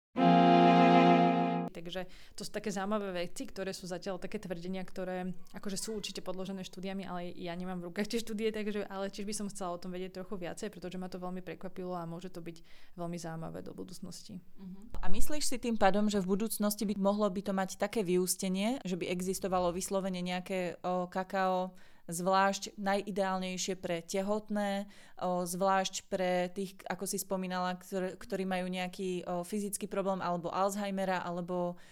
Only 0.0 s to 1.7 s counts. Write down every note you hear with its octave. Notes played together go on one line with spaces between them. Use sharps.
F3 A#3 C4 F4 G#4